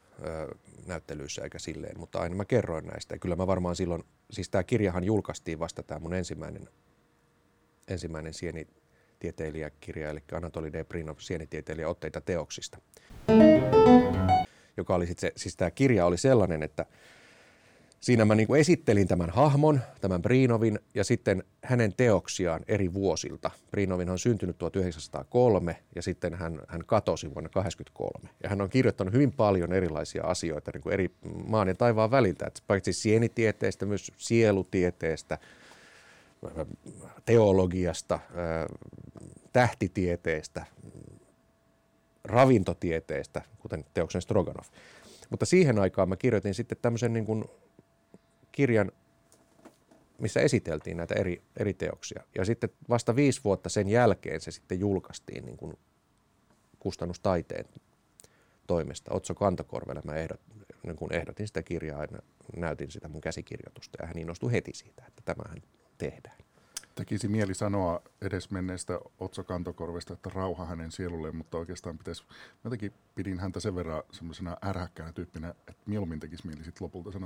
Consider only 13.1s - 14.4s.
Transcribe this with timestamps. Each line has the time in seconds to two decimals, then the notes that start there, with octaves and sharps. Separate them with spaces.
13.29 A3
13.40 D#4
13.56 C3
13.73 A4
13.86 B3
13.99 F#2
14.13 F#2
14.29 F#5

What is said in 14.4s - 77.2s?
joka oli sitten se, siis tämä kirja oli sellainen, että Siinä mä niin kuin esittelin tämän hahmon, tämän Brinovin, ja sitten hänen teoksiaan eri vuosilta. Brinovin on syntynyt 1903 ja sitten hän, hän katosi vuonna 1983. Ja hän on kirjoittanut hyvin paljon erilaisia asioita niin kuin eri maan ja taivaan väliltä, että paitsi sienitieteestä, myös sielutieteestä, teologiasta, tähtitieteestä, ravintotieteestä, kuten teoksen Stroganov. Mutta siihen aikaan mä kirjoitin sitten tämmöisen niin kuin kirjan, missä esiteltiin näitä eri, eri teoksia. Ja sitten vasta viisi vuotta sen jälkeen se sitten julkaistiin niin kuin kustannustaiteen toimesta. Otso Kantokorvelle mä ehdot, niin kun ehdotin sitä kirjaa ja näytin sitä mun käsikirjoitusta ja hän innostui heti siitä, että tämähän tehdään tekisi mieli sanoa edesmenneestä Otso Kantokorvesta, että rauha hänen sielulleen, mutta oikeastaan pitäisi, jotenkin pidin häntä sen verran semmoisena ärhäkkäänä tyyppinä, että mieluummin tekisi mieli sitten lopulta sanoa,